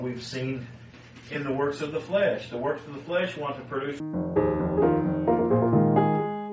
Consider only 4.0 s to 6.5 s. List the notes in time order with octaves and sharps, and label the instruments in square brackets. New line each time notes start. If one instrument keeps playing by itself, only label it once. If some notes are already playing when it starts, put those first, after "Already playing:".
Already playing: [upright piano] D#3
F1
[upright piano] D#2 [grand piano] G#4 C5
[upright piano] F1
[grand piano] G#4
[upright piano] D#3 [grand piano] F4 A#4
[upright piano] F1
[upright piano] A#3 [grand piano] F4 A#4
[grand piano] F4 A#4
[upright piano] A#2 [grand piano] G#4 C5
[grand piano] F4 A#4
[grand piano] D#3 G#3 [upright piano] F4
[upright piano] G#4
G#3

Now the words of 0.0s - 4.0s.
we've seen in the works of the flesh. The works of the flesh want to produce